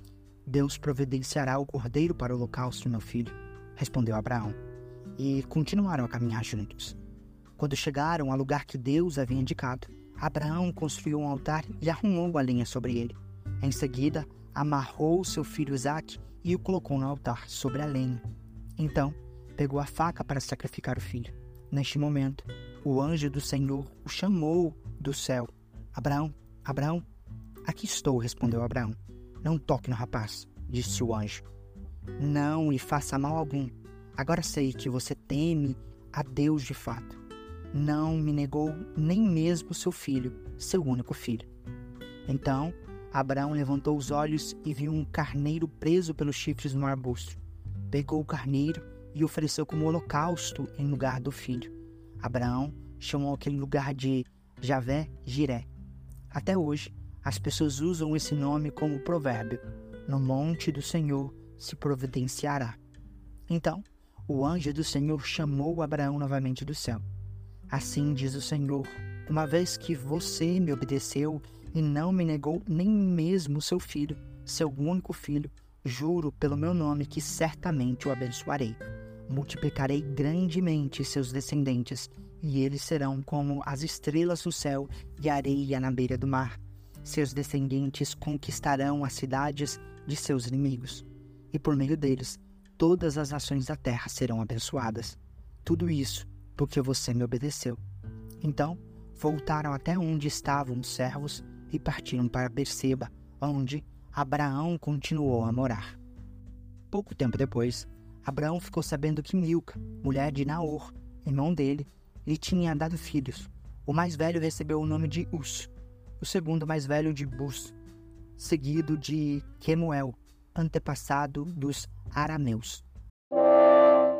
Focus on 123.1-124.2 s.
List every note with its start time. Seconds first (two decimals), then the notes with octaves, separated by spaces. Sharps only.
123.33 F2 C4 E4 D5